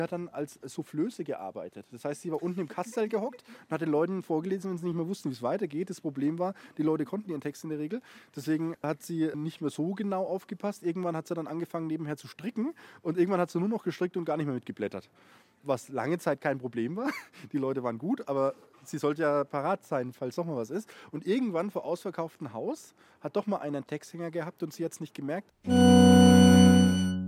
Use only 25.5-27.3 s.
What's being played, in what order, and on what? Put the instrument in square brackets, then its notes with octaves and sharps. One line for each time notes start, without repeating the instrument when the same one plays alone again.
[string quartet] F#2 F#6 [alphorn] B3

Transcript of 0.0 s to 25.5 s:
hat dann als Soufflöse gearbeitet. Das heißt, sie war unten im Kastel gehockt und hat den Leuten vorgelesen, wenn sie nicht mehr wussten, wie es weitergeht. Das Problem war, die Leute konnten ihren Text in der Regel. Deswegen hat sie nicht mehr so genau aufgepasst. Irgendwann hat sie dann angefangen, nebenher zu stricken. Und irgendwann hat sie nur noch gestrickt und gar nicht mehr mitgeblättert. Was lange Zeit kein Problem war. Die Leute waren gut, aber sie sollte ja parat sein, falls doch mal was ist. Und irgendwann vor ausverkauftem Haus hat doch mal einer einen Texthänger gehabt und sie hat es nicht gemerkt,